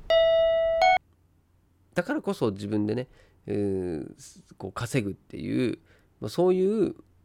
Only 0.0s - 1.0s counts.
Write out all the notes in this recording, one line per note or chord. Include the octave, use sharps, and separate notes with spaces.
E5
F#5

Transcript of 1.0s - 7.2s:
だからこそ自分でね、えー、こう稼ぐっていうそういう